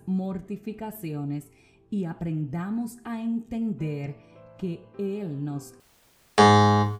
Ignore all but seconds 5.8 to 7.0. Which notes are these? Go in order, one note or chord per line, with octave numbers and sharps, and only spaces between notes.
G#2